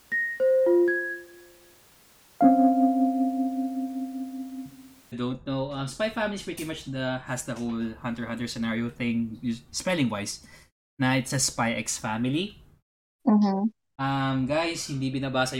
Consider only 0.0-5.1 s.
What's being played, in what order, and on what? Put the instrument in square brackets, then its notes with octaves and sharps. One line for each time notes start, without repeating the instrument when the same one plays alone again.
[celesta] A#6
C5
F4
G#6
[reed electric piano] C4 C#4 F5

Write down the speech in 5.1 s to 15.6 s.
who don't know, um, Spy Family is pretty much the has the whole Hunter Hunter scenario thing, spelling wise. Na it's a Spy X family. Mm-hmm. Um, guys, hindi binabasa